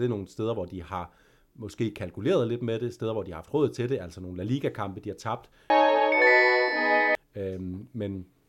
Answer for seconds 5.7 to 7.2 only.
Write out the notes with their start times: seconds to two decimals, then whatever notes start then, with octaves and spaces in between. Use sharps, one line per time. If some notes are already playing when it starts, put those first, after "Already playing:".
Already playing: D#4 A4 C#5 G#5
6.12 F#4 B4 D#5 A5 C#7
6.22 A6
6.27 B6
6.72 B3 D#4 G#4 D#5